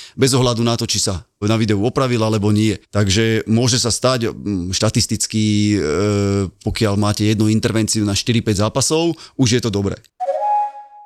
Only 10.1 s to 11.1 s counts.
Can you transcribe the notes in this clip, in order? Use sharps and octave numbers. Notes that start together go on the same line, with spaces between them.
F#5
C#5
D#5
G#5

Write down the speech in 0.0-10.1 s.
bez ohľadu na to, či sa na videu opravil alebo nie. Takže môže sa stať štatisticky, e, pokiaľ máte jednu intervenciu na 4-5 zápasov, už je to dobré.